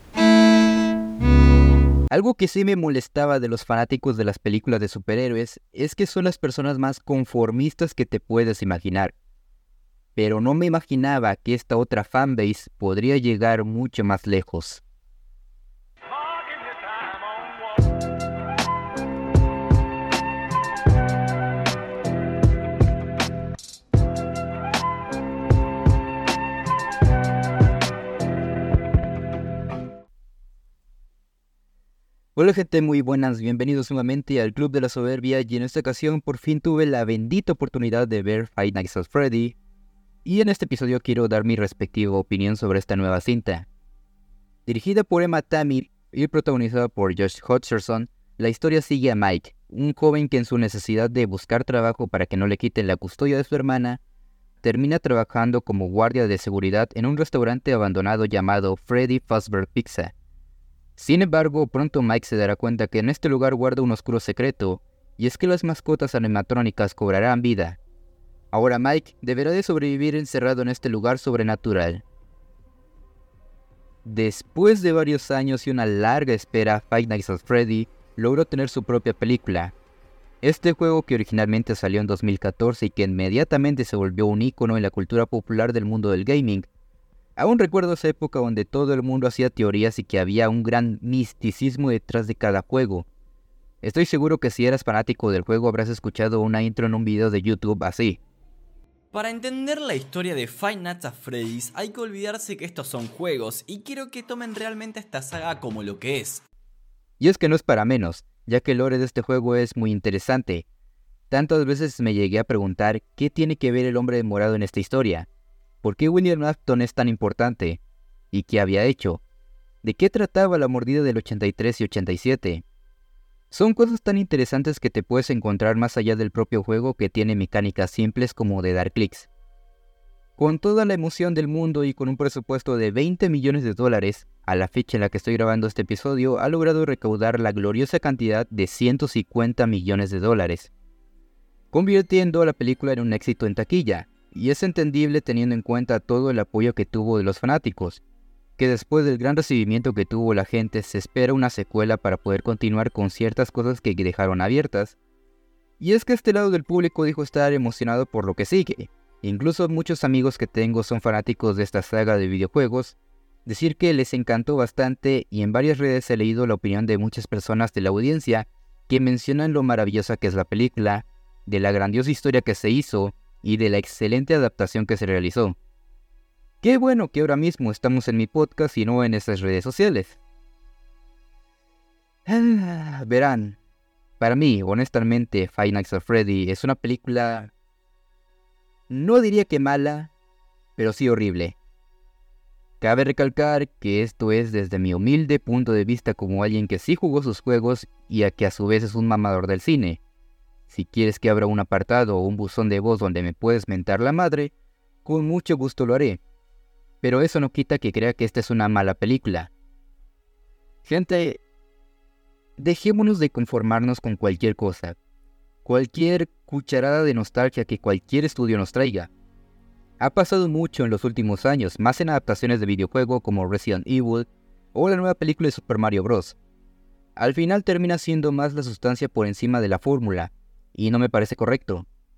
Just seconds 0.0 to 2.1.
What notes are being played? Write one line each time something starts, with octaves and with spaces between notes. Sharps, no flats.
A3 E4
C#2 B3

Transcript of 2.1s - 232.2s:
Algo que sí me molestaba de los fanáticos de las películas de superhéroes es que son las personas más conformistas que te puedes imaginar. Pero no me imaginaba que esta otra fanbase podría llegar mucho más lejos. Hola gente, muy buenas, bienvenidos nuevamente al Club de la Soberbia y en esta ocasión por fin tuve la bendita oportunidad de ver Five Nights at Freddy. Y en este episodio quiero dar mi respectiva opinión sobre esta nueva cinta. Dirigida por Emma Tamir y protagonizada por Josh Hutcherson, la historia sigue a Mike, un joven que en su necesidad de buscar trabajo para que no le quiten la custodia de su hermana, termina trabajando como guardia de seguridad en un restaurante abandonado llamado Freddy Fazbear Pizza sin embargo, pronto Mike se dará cuenta que en este lugar guarda un oscuro secreto, y es que las mascotas animatrónicas cobrarán vida. Ahora Mike deberá de sobrevivir encerrado en este lugar sobrenatural. Después de varios años y una larga espera, Five Nights at Freddy logró tener su propia película. Este juego que originalmente salió en 2014 y que inmediatamente se volvió un icono en la cultura popular del mundo del gaming, Aún recuerdo esa época donde todo el mundo hacía teorías y que había un gran misticismo detrás de cada juego. Estoy seguro que si eras fanático del juego habrás escuchado una intro en un video de YouTube así. Para entender la historia de Five Nights at Freddy's hay que olvidarse que estos son juegos y quiero que tomen realmente esta saga como lo que es. Y es que no es para menos, ya que el lore de este juego es muy interesante. Tantas veces me llegué a preguntar qué tiene que ver el hombre morado en esta historia. ¿Por qué William Afton es tan importante? ¿Y qué había hecho? ¿De qué trataba la mordida del 83 y 87? Son cosas tan interesantes que te puedes encontrar más allá del propio juego que tiene mecánicas simples como de dar clics. Con toda la emoción del mundo y con un presupuesto de 20 millones de dólares, a la fecha en la que estoy grabando este episodio, ha logrado recaudar la gloriosa cantidad de 150 millones de dólares, convirtiendo a la película en un éxito en taquilla, y es entendible teniendo en cuenta todo el apoyo que tuvo de los fanáticos, que después del gran recibimiento que tuvo la gente se espera una secuela para poder continuar con ciertas cosas que dejaron abiertas. Y es que este lado del público dijo estar emocionado por lo que sigue. Incluso muchos amigos que tengo son fanáticos de esta saga de videojuegos, decir que les encantó bastante y en varias redes he leído la opinión de muchas personas de la audiencia que mencionan lo maravillosa que es la película, de la grandiosa historia que se hizo y de la excelente adaptación que se realizó. Qué bueno que ahora mismo estamos en mi podcast y no en esas redes sociales. Ah, verán, para mí, honestamente, Five Nights at Freddy es una película... No diría que mala, pero sí horrible. Cabe recalcar que esto es desde mi humilde punto de vista como alguien que sí jugó sus juegos y a que a su vez es un mamador del cine. Si quieres que abra un apartado o un buzón de voz donde me puedes mentar la madre, con mucho gusto lo haré. Pero eso no quita que crea que esta es una mala película. Gente, dejémonos de conformarnos con cualquier cosa, cualquier cucharada de nostalgia que cualquier estudio nos traiga. Ha pasado mucho en los últimos años, más en adaptaciones de videojuego como Resident Evil o la nueva película de Super Mario Bros. Al final termina siendo más la sustancia por encima de la fórmula, y no me parece correcto.